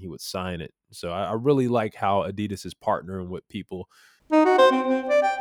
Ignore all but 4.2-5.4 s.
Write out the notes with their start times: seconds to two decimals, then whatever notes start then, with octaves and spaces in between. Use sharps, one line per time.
4.32 D#4
4.45 F#4
4.58 C5
4.71 C4
4.88 C4
5.09 D5
5.23 G5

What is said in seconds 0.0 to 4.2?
he would sign it. So I, I really like how Adidas is partnering with people